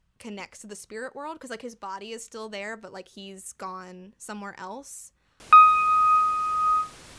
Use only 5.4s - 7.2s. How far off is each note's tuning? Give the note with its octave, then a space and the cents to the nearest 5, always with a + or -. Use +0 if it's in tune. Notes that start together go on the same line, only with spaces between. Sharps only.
D#6 +10